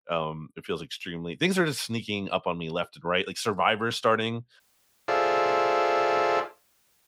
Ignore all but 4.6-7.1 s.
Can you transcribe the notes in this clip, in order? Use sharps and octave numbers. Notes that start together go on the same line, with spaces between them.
F4 G#4 A4 C5 D5 E5